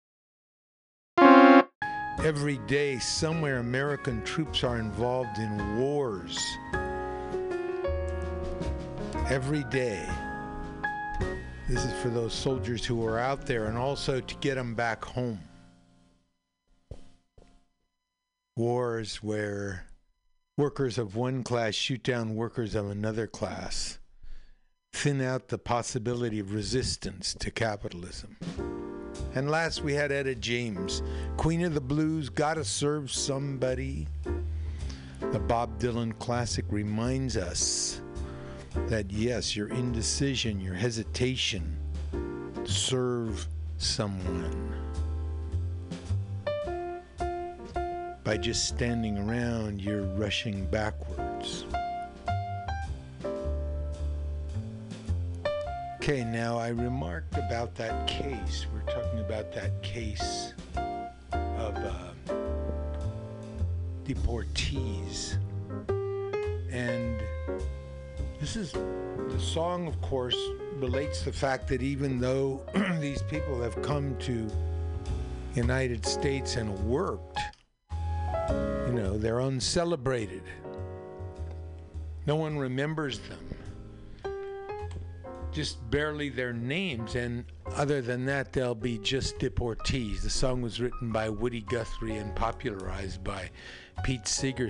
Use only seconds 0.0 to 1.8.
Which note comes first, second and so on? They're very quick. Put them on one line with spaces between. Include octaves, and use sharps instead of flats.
F4 C#4 C4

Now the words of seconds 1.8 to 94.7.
every day somewhere American troops are involved in wars. Every day. This is for those soldiers who are out there and also to get them back home. Wars where workers of one class shoot down workers of another class, thin out the possibility of resistance to capitalism. And last we had Etta James, Queen of the Blues, Gotta Serve Somebody. The Bob Dylan classic reminds us that yes, your indecision, your hesitation, serve someone. By just standing around, you're rushing backwards. Okay, now I remarked about that case. We're talking about that case of uh, deportees. And this is the song, of course, relates the fact that even though these people have come to United States and worked, you know, they're uncelebrated. No one remembers them. Just barely their names, and other than that, they'll be just deportees. The song was written by Woody Guthrie and popularized by Pete Seeger.